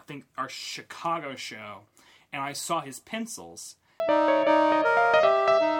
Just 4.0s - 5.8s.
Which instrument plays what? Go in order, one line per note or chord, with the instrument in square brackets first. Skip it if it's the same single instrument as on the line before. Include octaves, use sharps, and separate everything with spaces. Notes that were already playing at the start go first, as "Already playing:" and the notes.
Already playing: [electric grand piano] E5
[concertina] D#4 [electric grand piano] D5
[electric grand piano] C#5
[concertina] D#4 [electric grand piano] D5
[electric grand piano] D#5
[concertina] A#4
[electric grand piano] F5
D#5
[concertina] G4 [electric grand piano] E5
[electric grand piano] E5
[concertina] D#4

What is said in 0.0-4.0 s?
think our Chicago show, and I saw his pencils,